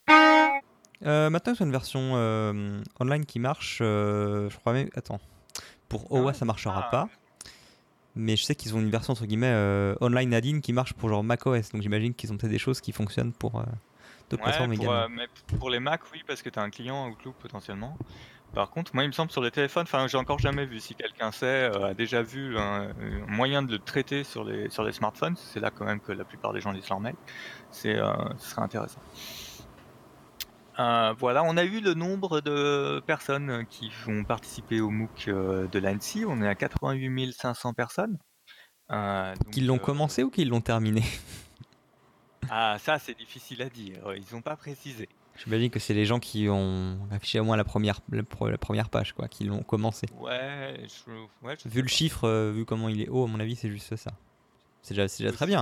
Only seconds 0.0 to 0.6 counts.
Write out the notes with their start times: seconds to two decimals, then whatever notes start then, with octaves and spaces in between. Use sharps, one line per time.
0.08 C#4 D#4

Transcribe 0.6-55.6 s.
Euh, maintenant, c'est une version euh, online qui marche. Euh, je crois même. Attends. Pour OS, ah ça marchera ah. pas. Mais je sais qu'ils ont une version entre guillemets online add qui marche pour genre macOS. Donc j'imagine qu'ils ont peut-être des choses qui fonctionnent pour d'autres plateformes également. mais pour les Mac, oui, parce que tu as un client Outlook potentiellement. Par contre, moi, il me semble sur les téléphones, enfin, j'ai encore jamais vu. Si quelqu'un sait, a déjà vu un, moyen de le traiter sur les sur les smartphones, c'est là quand même que la plupart des gens lisent leur mail. C'est, ce serait intéressant. Euh, voilà, on a eu le nombre de personnes qui vont participer au MOOC euh, de l'ANSI. On est à 88 500 personnes. Euh, qui l'ont commencé ou qui l'ont terminé? Ah, ça c'est difficile à dire. Ils n'ont pas précisé. J'imagine que c'est les gens qui ont affiché au moins la première, la première page, quoi, qui l'ont commencé. Ouais, Vu le chiffre, vu comment il est haut, à mon avis, c'est juste ça. C'est déjà, déjà très bien.